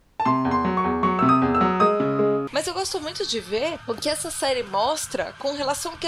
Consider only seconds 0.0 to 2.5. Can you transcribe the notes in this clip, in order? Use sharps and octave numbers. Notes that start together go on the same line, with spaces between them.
A5
C3 C6
E2
C6
F#3
C#6
E2
F#3 C#6
C3 E6
D#6
E2
E6
F#3
G#3 D#6
C#3
G#3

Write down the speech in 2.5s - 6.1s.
Mas eu gosto muito de ver o que essa série mostra com relação ao que